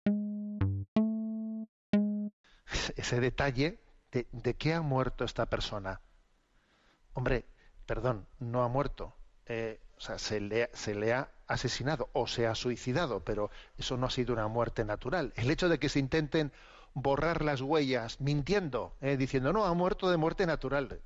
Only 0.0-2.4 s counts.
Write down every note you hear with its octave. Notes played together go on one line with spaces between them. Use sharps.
G#3
G2
A3
G#3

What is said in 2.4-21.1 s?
ese detalle de, qué ha muerto esta persona. Hombre, perdón, no ha muerto. Eh, o sea, se le, se le ha asesinado o se ha suicidado, pero eso no ha sido una muerte natural. El hecho de que se intenten borrar las huellas mintiendo, eh, diciendo, no, ha muerto de muerte natural.